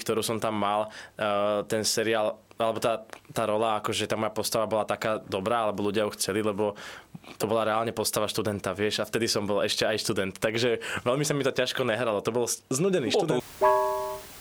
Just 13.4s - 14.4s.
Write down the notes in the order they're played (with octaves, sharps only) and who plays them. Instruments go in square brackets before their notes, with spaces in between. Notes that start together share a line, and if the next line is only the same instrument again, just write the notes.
[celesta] G4 D#5 A5 B5 C#6 G#6